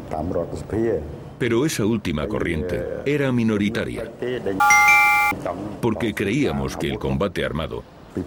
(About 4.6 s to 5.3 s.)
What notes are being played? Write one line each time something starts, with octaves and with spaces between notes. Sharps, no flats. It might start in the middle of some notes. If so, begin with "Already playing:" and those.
Already playing: G#5 D6 F6
C7
D7